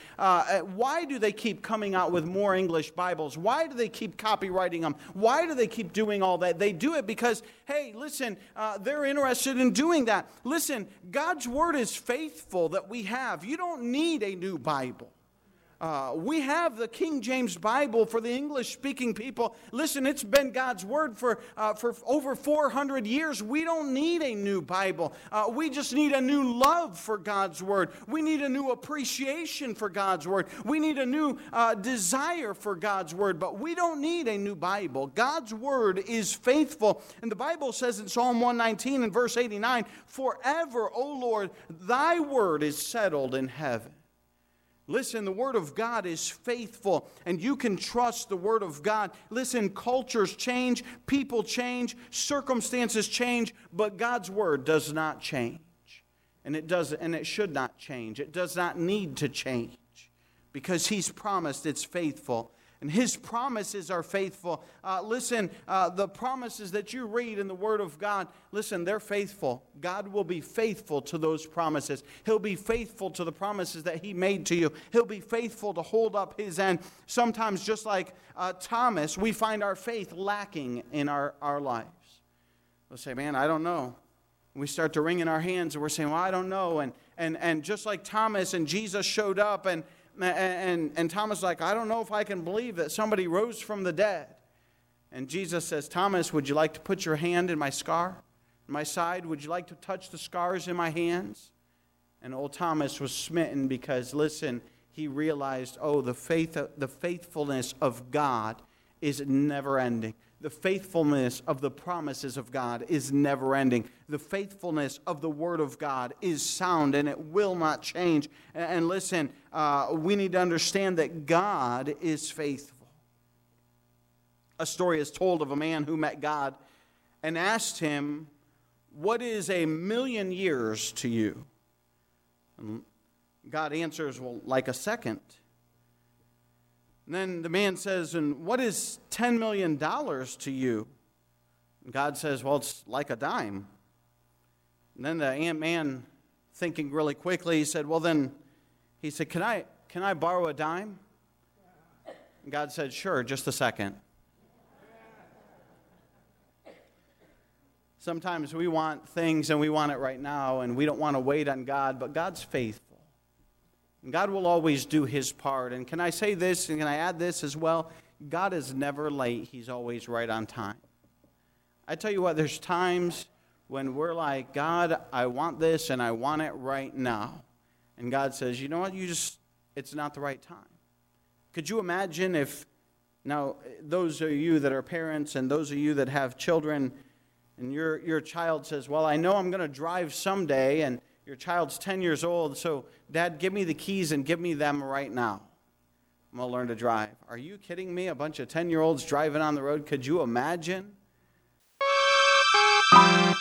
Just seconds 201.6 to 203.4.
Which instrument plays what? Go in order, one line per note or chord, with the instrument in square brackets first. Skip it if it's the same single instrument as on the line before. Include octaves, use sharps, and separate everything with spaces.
[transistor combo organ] C#5 [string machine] D6 E6 G6
[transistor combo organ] G#4 C#6
[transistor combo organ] F3 G3 [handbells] B5 D#6